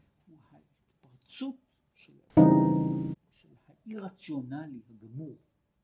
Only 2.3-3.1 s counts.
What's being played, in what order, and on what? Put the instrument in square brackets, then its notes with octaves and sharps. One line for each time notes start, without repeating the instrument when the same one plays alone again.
[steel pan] C#3 E3 G3 C4 D#4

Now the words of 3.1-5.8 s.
של האי-רציונלי הגמור